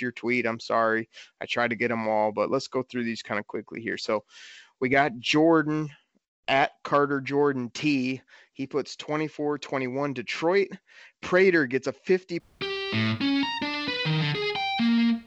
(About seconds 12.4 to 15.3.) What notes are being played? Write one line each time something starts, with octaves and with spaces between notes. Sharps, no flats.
G4
A2
C#4
A#5
D4
B4
D#3
D3
G#4
G5
A#3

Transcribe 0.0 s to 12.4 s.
your tweet i'm sorry i tried to get them all but let's go through these kind of quickly here. So we got jordan at Carter Jordan T. He puts 24 21 Detroit. Prater gets a 50